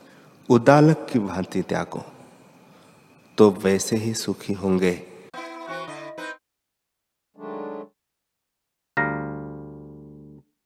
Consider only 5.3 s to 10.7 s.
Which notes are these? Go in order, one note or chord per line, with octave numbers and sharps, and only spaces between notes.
B3 E4
E3 C4 F#4
D3 E4 D#5
C4 D#4 B4
D#3 F#3 G#3 A3 D4
D2 G3 F5 A#5